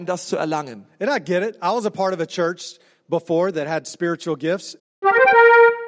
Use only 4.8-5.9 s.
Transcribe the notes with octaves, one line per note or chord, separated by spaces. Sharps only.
G4
A#4
C5
G5
A#4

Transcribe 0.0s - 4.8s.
das zu erlangen. And I get it. I was a part of a church before that had spiritual gifts.